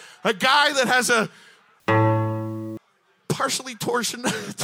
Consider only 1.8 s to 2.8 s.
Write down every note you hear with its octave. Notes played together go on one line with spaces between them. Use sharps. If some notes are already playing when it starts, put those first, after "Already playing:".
A2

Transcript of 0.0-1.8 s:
a guy that has a